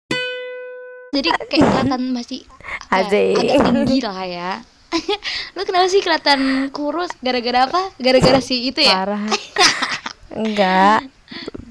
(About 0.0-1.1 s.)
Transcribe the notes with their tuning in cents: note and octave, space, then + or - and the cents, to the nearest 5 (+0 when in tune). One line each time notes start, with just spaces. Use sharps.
B4 +25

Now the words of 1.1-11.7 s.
Jadi kayak kelihatan masih apa ya, agak tinggi lah ya. Lu kenapa sih kelihatan kurus? Gara-gara apa? Gara-gara si itu ya? Parah. Enggak.